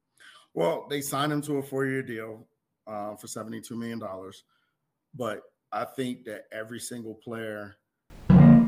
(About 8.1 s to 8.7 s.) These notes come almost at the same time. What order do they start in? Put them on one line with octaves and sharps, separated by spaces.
E3 F3 D3 A#3